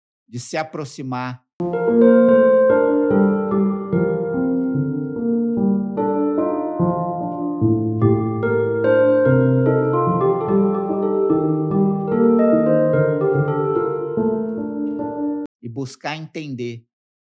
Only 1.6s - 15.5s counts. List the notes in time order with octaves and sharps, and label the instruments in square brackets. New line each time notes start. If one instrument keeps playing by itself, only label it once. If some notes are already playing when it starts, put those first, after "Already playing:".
Already playing: [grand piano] F3
[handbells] A#4
[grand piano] A#3
[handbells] C5
[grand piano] A3 [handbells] C5
[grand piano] D4 [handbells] A#4
[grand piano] G3 [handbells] A4
[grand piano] G3 [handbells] G4
[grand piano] F3 [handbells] A#4
[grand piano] C4
D3
A#3
G3
[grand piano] D4 [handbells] A4
[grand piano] D#4 [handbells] F4
[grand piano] F3
D4
A2
[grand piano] A2 [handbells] G4
[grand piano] A3 [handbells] A#4
[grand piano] D4 [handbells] C5
[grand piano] C3 [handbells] A#4
[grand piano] D#4 [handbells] A4
[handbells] F4
[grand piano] F3
[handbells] G4
A4
[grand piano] G3 [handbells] G4
[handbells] G4
[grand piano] D#4
[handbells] A4
[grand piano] D#3 [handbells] G4
[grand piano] G3 [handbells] G4
[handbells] A#4
[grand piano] A#3 [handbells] A4
[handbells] D#5
[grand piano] D#3
[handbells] C5
[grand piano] D3 [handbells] A#4
[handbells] G4
[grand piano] D3
[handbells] A4
[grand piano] F4 [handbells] A#4
[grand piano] A3
D4
D4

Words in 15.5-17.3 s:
e buscar entender,